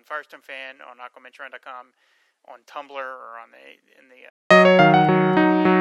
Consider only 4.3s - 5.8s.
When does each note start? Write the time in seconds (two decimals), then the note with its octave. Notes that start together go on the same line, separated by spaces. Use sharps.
4.50 F#3 D#5
4.65 C#5
4.79 D#3 F5
4.94 F#5
5.09 F#3
5.37 D#4
5.65 F#3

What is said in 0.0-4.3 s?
Firestorm Fan, on AquamanShrine.com, on Tumblr, or on the in the